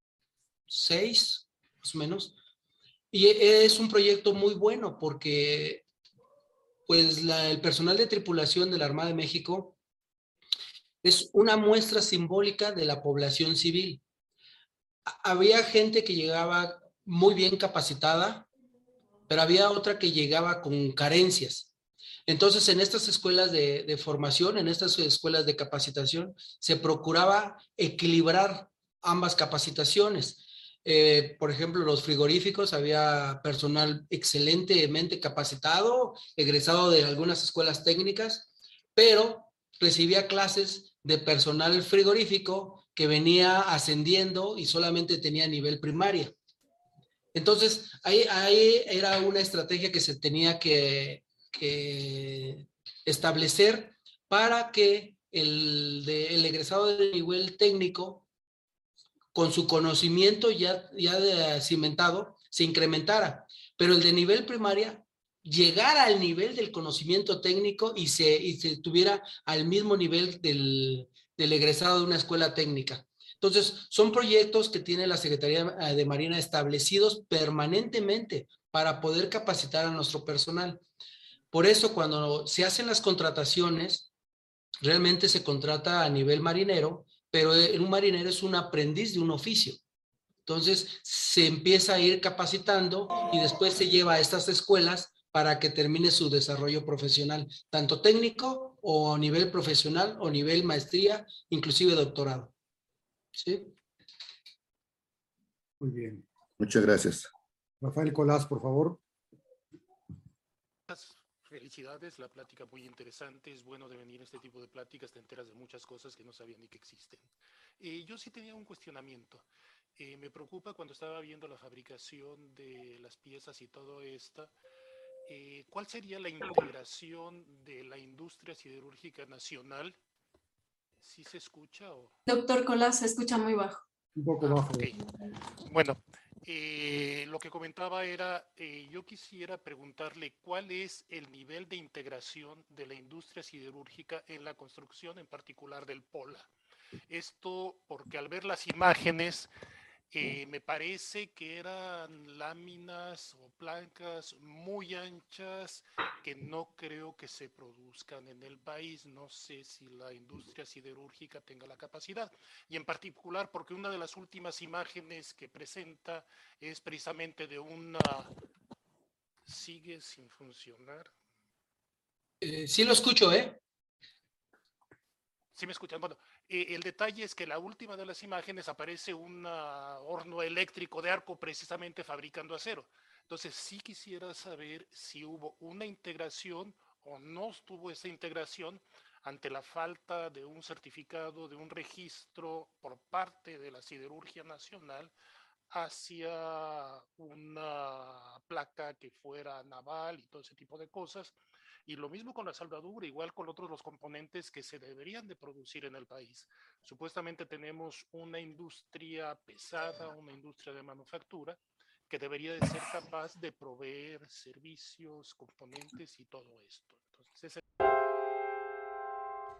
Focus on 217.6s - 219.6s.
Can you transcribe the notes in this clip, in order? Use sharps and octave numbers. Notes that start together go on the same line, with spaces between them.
G4 G#4 C5 E5 F5 G5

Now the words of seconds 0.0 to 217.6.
seis, más o menos, Y es un proyecto muy bueno porque pues el personal de tripulación de la Armada de México es una muestra simbólica de la población civil. Había gente que llegaba muy bien capacitada, pero había otra que llegaba con carencias. Entonces, en estas escuelas de, formación, en estas escuelas de capacitación, se procuraba equilibrar ambas capacitaciones. Eh, por ejemplo, los frigoríficos, había personal excelentemente capacitado, egresado de algunas escuelas técnicas, pero recibía clases de personal frigorífico que venía ascendiendo y solamente tenía nivel primaria. Entonces, ahí, ahí era una estrategia que se tenía que, establecer para que el, el egresado de nivel técnico, con su conocimiento ya, ya cimentado, se incrementara. Pero el de nivel primaria llegar al nivel del conocimiento técnico y se, y se tuviera al mismo nivel del, del egresado de una escuela técnica. Entonces, son proyectos que tiene la Secretaría de Marina establecidos permanentemente para poder capacitar a nuestro personal. Por eso, cuando se hacen las contrataciones, realmente se contrata a nivel marinero, pero un marinero es un aprendiz de un oficio. Entonces, se empieza a ir capacitando y después se lleva a estas escuelas para que termine su desarrollo profesional, tanto técnico o a nivel profesional o nivel maestría, inclusive doctorado. ¿Sí? Muy bien. Muchas gracias. Rafael Colás, por favor. Felicidades, la plática muy interesante. Es bueno de venir a este tipo de pláticas, te enteras de muchas cosas que no sabía ni que existen. Eh, yo sí tenía un cuestionamiento. Eh, me preocupa cuando estaba viendo la fabricación de las piezas y todo esto, eh, ¿cuál sería la integración de la industria siderúrgica nacional? ¿Sí se escucha? O... Doctor Colás, se escucha muy bajo. Un poco bajo. Bueno, eh, lo que comentaba era, eh, yo quisiera preguntarle cuál es el nivel de integración de la industria siderúrgica en la construcción, en particular del POLA. Esto porque al ver las imágenes eh, me parece que eran láminas o plancas muy anchas que no creo que se produzcan en el país. No sé si la industria siderúrgica tenga la capacidad. Y en particular porque una de las últimas imágenes que presenta es precisamente de una... Sigue sin funcionar. Eh, sí lo escucho, ¿eh? Sí me escuchan. Bueno, eh, el detalle es que la última de las imágenes aparece un horno eléctrico de arco precisamente fabricando acero. Entonces sí quisiera saber si hubo una integración o no estuvo esa integración ante la falta de un certificado, de un registro por parte de la Siderurgia Nacional hacia una placa que fuera naval y todo ese tipo de cosas y lo mismo con la soldadura, igual con otros los componentes que se deberían de producir en el país. Supuestamente tenemos una industria pesada, una industria de manufactura, que debería de ser capaz de proveer servicios, componentes y todo esto. Entonces, esa